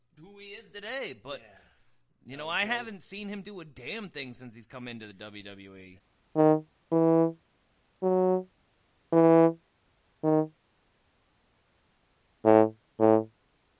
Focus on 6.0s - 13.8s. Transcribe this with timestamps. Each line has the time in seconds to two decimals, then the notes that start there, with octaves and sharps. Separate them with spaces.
6.36 D#3
6.92 E3
8.02 F#3
9.13 E3
10.23 D#3
12.45 A2
12.99 A2